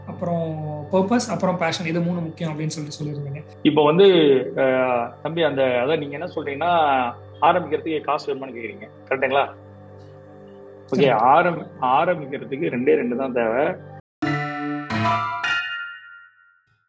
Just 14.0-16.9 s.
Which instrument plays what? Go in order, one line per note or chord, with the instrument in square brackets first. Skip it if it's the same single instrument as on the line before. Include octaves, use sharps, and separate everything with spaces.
[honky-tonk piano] D3 B6
B1 A2
F5 B5 D6 E6
F6 F#6 A6 A#6 D#7 F7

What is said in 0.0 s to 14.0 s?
அப்புறம் பர்பஸ் அப்புறம் பேஷன் இது மூணு முக்கியம் அப்படின்னு சொல்லிட்டு சொல்லியிருந்தீங்க. இப்போ வந்து தம்பி அந்த அதான் நீங்க என்ன சொல்றீங்கன்னா ஆரம்பிக்கிறதுக்கு காசு வேணுமான்னு கேக்குறீங்க. கரெக்டுங்களா? ஓகே ஆரம்பி ஆரம்பிக்கிறதுக்கு ரெண்டே ரெண்டு தான் தேவை.